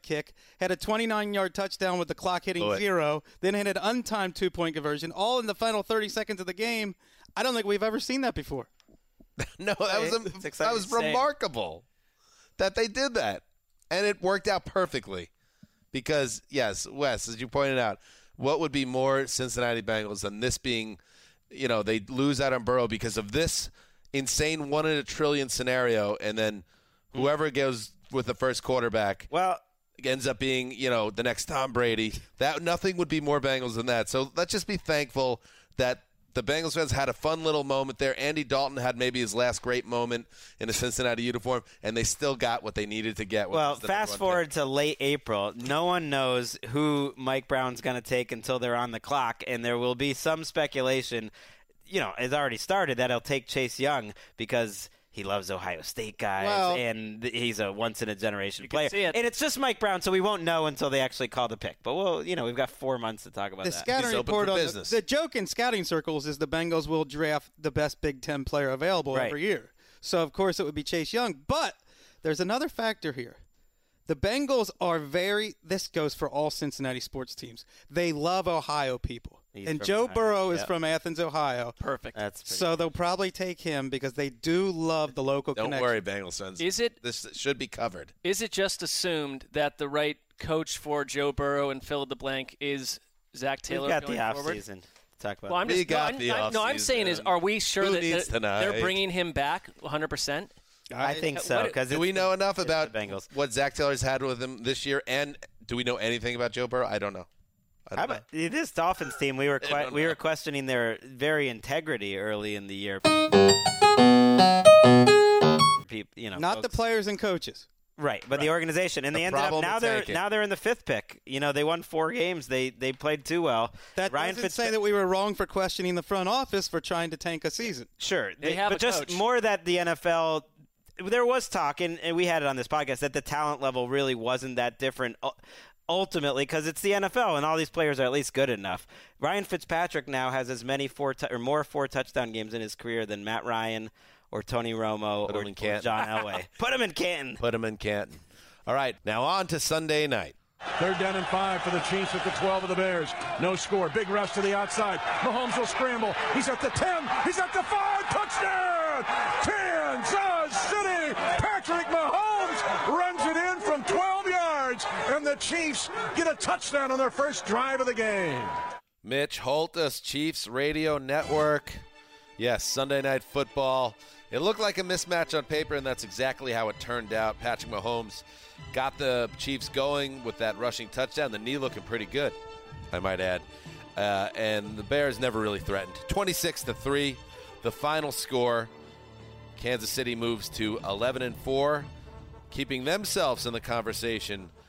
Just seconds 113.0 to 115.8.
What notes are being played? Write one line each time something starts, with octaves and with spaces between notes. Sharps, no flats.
D#4
G2
A#5
F#5
G#4
B2
F#3
D#5
B2
G#4
D#2
C#6